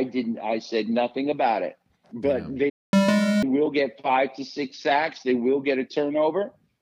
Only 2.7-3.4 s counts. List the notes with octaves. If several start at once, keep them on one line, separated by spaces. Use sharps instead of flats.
G3
G#3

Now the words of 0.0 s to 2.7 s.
didn't. I said nothing about it. But Damn. they